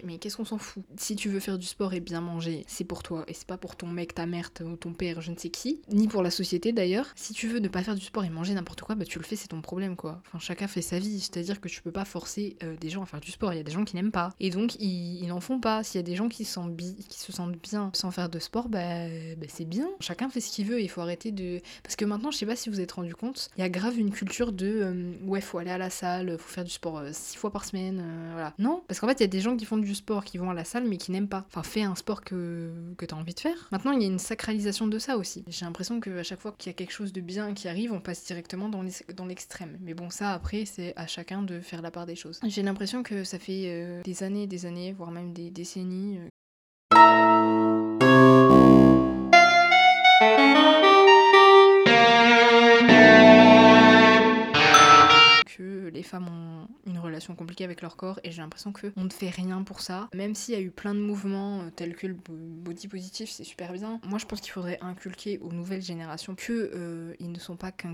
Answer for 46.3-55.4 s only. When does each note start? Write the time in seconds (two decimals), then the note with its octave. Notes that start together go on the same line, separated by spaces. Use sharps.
46.91 A2 E5 A#5
48.01 C3 C#5
48.49 C2
49.33 F5
49.71 F#5
50.04 F#5
50.21 A3
50.38 C#4
50.54 D#4
50.82 G4
51.07 A#5
51.33 G4
51.87 A#3
52.89 B1 A3
54.54 D3 D#3
54.74 E6
55.10 A#4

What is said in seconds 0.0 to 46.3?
Mais qu'est-ce qu'on s'en fout? Si tu veux faire du sport et bien manger, c'est pour toi et c'est pas pour ton mec, ta mère ou ton père, je ne sais qui, ni pour la société d'ailleurs. Si tu veux ne pas faire du sport et manger n'importe quoi, bah tu le fais, c'est ton problème quoi. Enfin, chacun fait sa vie, c'est-à-dire que tu peux pas forcer euh, des gens à faire du sport. Il y a des gens qui n'aiment pas et donc ils, n'en font pas. S'il y a des gens qui se sentent bien sans faire de sport, bah, bah c'est bien. Chacun fait ce qu'il veut. Il faut arrêter de parce que maintenant, je sais pas si vous êtes rendu compte, il y a grave une culture de euh, ouais, faut aller à la salle, faut faire du sport euh, six fois par semaine, voilà. Non, parce qu'en fait, il y a des gens qui font du sport, qui vont à la salle, mais qui n'aiment pas. Enfin, fais un sport que que t'as envie de faire. Maintenant, il y a une sacralisation de ça aussi. J'ai l'impression qu'à chaque fois qu'il y a quelque chose de bien qui arrive, on passe directement dans l'extrême. Mais bon, ça après, c'est à chacun de faire la part des choses. J'ai l'impression que ça fait euh, des années, des années, voire même des décennies, euh,